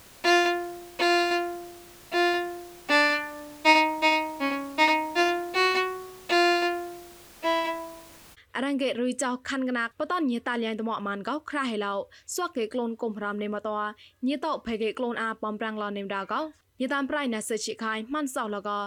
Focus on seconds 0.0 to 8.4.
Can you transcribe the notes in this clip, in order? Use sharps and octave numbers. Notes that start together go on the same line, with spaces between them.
F4
F4
F4
D4
D#4
D#4
C#4
D#4
F4
F#4
F4
E4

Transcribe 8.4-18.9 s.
អរងេរុយចៅខាន់កណាក់បតនញេតាលៀងតមម៉ានកោខ្រាហេឡោស្វកេក្លូនគុំហរំនេមតោញេតោភេកេក្លូនអាបំប្រាំងឡនេមដាកោយតាមប្រៃណេះសិជាខៃម៉ាន់សោះលក